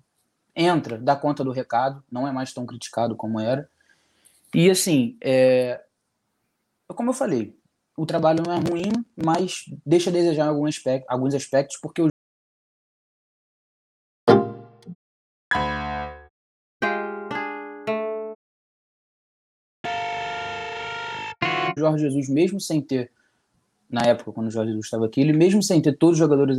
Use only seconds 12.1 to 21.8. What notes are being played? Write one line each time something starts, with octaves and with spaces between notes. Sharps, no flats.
A#2 C#3 G#3 F4 G4
D2 B5 G#6
G#3 F4 G4 G5
D4 G#4
A3
A4 A#4 F5
D3 E3 F4 F#4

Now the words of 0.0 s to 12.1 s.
entra, dá conta do recado, não é mais tão criticado como era. E assim, é, como eu falei, o trabalho não é ruim, mas deixa a desejar algum aspecto, alguns aspectos, porque o